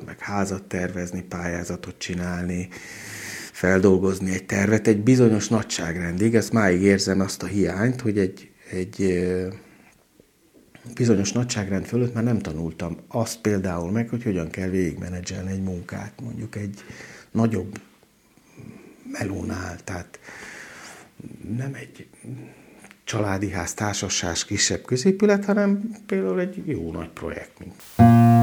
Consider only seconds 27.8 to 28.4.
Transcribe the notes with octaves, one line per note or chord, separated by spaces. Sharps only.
A#2